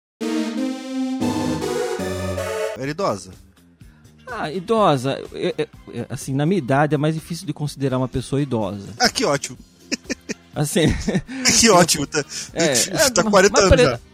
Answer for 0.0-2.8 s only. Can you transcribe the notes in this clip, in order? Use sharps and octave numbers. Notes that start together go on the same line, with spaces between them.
A3 A#3 D#4
C4
E2 G#2 D#3 B3 C5 A5
F#4 G#4 A#4 B4 F#5
F#2 F#3 D5 D#6 A6
A4 C#5 D#5 E5 F#6